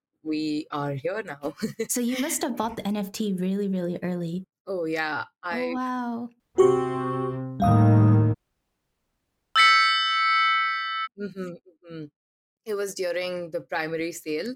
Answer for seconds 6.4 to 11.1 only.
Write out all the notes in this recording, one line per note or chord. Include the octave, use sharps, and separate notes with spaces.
C3 C4 F#4 G4 C#6
D#2 A2 D#3 G3 F5 D#6
E6 G6 A6 B6 C#7